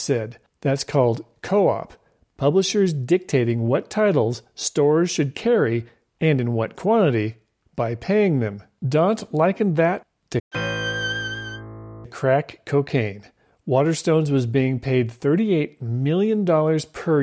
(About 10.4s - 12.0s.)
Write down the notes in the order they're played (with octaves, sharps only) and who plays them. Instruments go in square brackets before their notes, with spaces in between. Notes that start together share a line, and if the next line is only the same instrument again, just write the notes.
[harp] A1 D#7 [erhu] G6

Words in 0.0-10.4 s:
said. That's called co op. Publishers dictating what titles stores should carry and in what quantity by paying them. Daunt likened that to